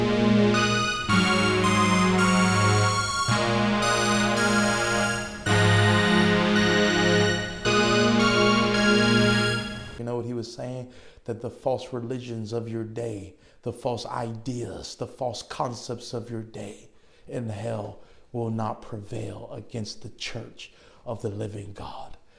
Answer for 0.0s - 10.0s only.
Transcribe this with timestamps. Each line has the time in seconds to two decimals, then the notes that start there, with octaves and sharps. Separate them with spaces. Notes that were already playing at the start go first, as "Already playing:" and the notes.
Already playing: A#2 G#3
0.54 D#6 F#6
1.09 G#2 F#3 C#6 F6
1.63 C6 D#6
2.18 C#6 F6
3.28 A#2 G#3
3.82 D#6 F#6
4.37 F6 G#6
5.46 G#2 F3 G#3 F#6 A#6
6.56 F#6 A#6
7.65 A#2 G#3 D#6 F#6
8.19 C#6 F6
8.74 F6 G#6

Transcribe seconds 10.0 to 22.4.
You know what he was saying? That the false religions of your day, the false ideas, the false concepts of your day in hell will not prevail against the church of the living God.